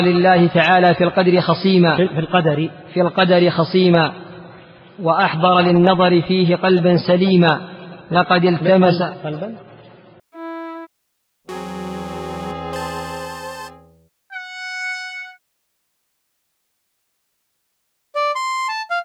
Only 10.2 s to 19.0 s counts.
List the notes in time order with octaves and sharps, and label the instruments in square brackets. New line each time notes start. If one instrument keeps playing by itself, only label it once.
[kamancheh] E4
[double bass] E2 [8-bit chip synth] F#3 [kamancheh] C4 G#4
[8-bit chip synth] C5 A5
[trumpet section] F#5
[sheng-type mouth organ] D5
C6
A5
F5